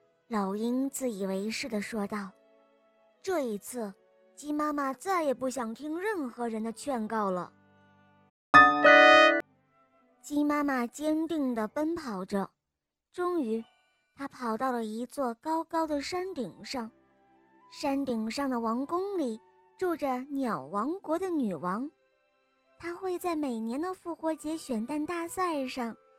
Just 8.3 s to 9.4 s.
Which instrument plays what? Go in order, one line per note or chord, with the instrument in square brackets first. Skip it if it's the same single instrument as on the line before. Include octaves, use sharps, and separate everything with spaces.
[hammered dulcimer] D3 [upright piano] D#6 A6
[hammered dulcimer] E4 F#5 [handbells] D5 F#6 B6 [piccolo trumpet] D#5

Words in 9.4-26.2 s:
鸡妈妈坚定地奔跑着，终于，他跑到了一座高高的山顶上。山顶上的王宫里住着鸟王国的女王，她会在每年的复活节选蛋大赛上